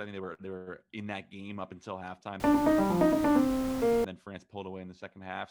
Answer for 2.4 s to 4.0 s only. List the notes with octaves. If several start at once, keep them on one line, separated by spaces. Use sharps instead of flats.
D4
D4
D#4
G3
F3
D#4
D#4
D4
C4
A#3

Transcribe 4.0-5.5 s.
Then France pulled away in the second half.